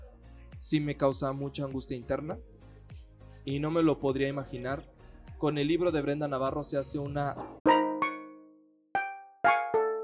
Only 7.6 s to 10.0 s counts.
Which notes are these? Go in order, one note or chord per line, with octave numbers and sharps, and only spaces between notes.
D#4 C5 A#5 B5
C#6
G5
F5 G#5 C#6
A4